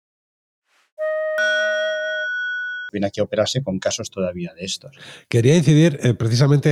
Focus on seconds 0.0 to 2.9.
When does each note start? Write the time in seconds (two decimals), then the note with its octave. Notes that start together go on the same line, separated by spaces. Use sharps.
0.99 D#5
1.38 F#6